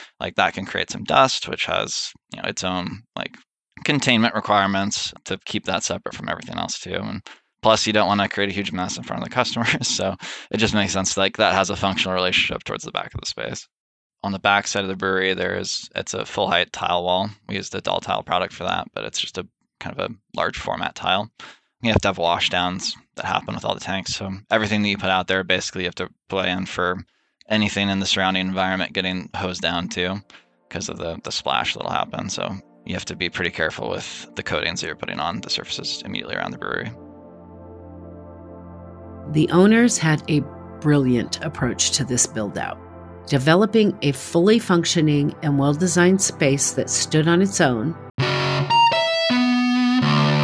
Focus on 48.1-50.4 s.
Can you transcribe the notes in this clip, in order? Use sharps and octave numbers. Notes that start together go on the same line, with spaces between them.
C#3 F#4
A#5
E5
B3
D2